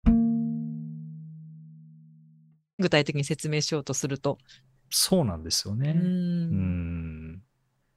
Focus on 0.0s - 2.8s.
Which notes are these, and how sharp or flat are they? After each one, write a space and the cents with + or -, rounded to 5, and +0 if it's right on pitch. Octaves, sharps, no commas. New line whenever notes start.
D#3 +25 A#3 -25